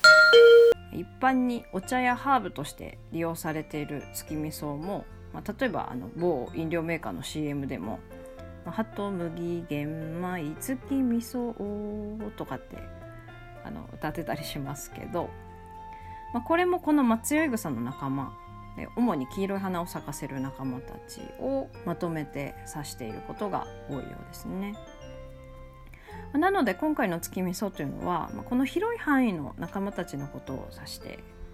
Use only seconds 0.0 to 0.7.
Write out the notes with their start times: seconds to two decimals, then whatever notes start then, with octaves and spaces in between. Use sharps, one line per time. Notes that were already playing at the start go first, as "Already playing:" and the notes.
0.04 D#5 F6
0.33 A#4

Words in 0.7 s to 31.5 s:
一般にお茶やハーブとして利用されている月見草も、まあ、例えばあの某飲料メーカーの CM でも ハト麦玄米月味噌とかってあの歌ってたりしますけど、まあ、これもこの松酔草の仲間で主に黄色い花を咲かせる仲間たちをまとめて指していることが多いようですね。なので今回の月味噌というのはこの広い範囲の仲間たちのことを指して